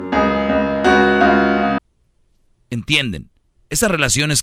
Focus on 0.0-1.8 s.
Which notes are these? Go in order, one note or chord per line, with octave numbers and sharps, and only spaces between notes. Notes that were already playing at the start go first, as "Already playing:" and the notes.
Already playing: F#2
C#2 G#4
C#2
C#2 F#4
C#2 F4
C#3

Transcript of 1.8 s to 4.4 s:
¿Entienden? Esas relaciones